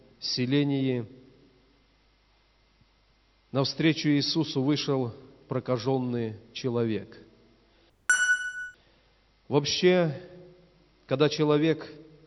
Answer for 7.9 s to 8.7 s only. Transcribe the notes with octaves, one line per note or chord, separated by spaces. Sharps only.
F#6